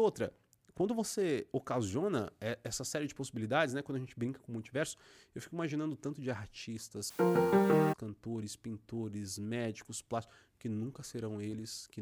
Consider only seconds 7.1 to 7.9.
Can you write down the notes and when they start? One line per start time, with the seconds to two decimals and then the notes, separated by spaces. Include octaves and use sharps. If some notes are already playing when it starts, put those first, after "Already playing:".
7.19 F3 A#4
7.35 F2 A#4
7.53 G3
7.70 D#3